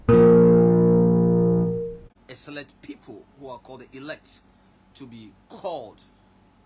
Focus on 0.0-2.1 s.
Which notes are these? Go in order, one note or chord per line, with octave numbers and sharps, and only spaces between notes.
A#2 F3 A#4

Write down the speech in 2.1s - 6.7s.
a select people who are called the elect to be called,